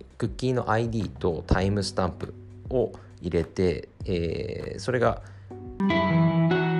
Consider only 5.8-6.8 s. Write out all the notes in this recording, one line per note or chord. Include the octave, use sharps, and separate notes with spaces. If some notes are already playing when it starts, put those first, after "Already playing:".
Already playing: G3
F#2 E4
E3
E3
E3 F#4